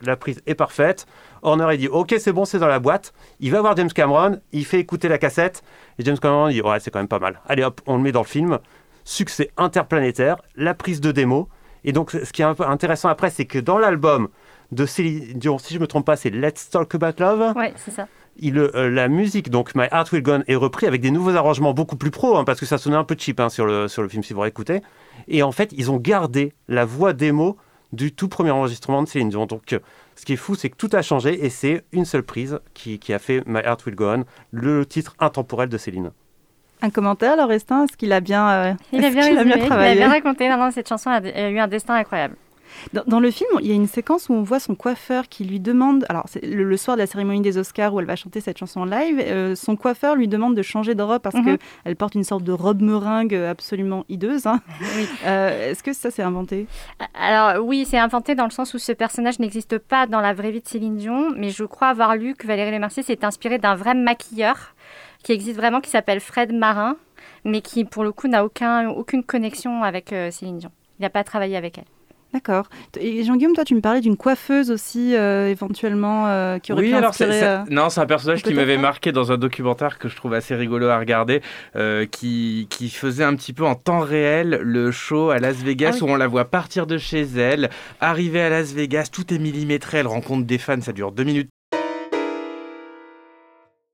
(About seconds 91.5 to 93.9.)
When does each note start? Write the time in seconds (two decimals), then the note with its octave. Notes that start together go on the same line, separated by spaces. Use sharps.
91.72 D#4 E4 B4 D5 D#5 A#5
92.12 D4 E4 G#4 A#4 B4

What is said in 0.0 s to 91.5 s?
La prise est parfaite. Horner, il dit ok, c'est bon, c'est dans la boîte. Il va voir James Cameron. Il fait écouter la cassette. Et James Cameron dit ouais, c'est quand même pas mal. Allez hop, on le met dans le film. Succès interplanétaire. La prise de démo. Et donc, ce qui est un peu intéressant après, c'est que dans l'album de Céline Dion, si je me trompe pas, c'est Let's Talk About Love. Ouais, c'est ça. Il, euh, la musique, donc My Heart Will Go On, est repris avec des nouveaux arrangements beaucoup plus pro, hein, parce que ça sonnait un peu cheap hein, sur, le, sur le film si vous réécoutez. Et en fait, ils ont gardé la voix démo du tout premier enregistrement de Céline Dion. Donc, euh, ce qui est fou, c'est que tout a changé et c'est une seule prise qui, qui a fait My Heart Will Go On, le titre intemporel de Céline. Un commentaire, Laurestin? Est-ce qu'il a bien, euh, Il a bien qu'il résumé, il a travaillé bien raconté. Non, non, cette chanson a, a eu un destin incroyable. Dans, dans le film, il y a une séquence où on voit son coiffeur qui lui demande, alors c'est le, le soir de la cérémonie des Oscars où elle va chanter cette chanson en live, euh, son coiffeur lui demande de changer de robe parce Mhm. que elle porte une sorte de robe meringue absolument hideuse. hein. Oui. Euh, Est-ce que ça c'est inventé? Alors oui, c'est inventé dans le sens où ce personnage n'existe pas dans la vraie vie de Céline Dion, mais je crois avoir lu que Valérie Lemercier s'est inspirée d'un vrai maquilleur qui existe vraiment, qui s'appelle Fred Marin, mais qui pour le coup n'a aucun, aucune connexion avec euh, Céline Dion. Il n'a pas travaillé avec elle. D'accord. Et Jean-Guillaume, toi tu me parlais d'une coiffeuse aussi euh, éventuellement euh, qui aurait Oui, pu alors inspirer, euh, non, c'est un personnage qui m'avait marqué dans un documentaire que je trouve assez rigolo à regarder, euh, qui, qui faisait un petit peu en temps réel le show à Las Vegas Ah oui. où on la voit partir de chez elle, arriver à Las Vegas, tout est millimétré, elle rencontre des fans, ça dure 2 minutes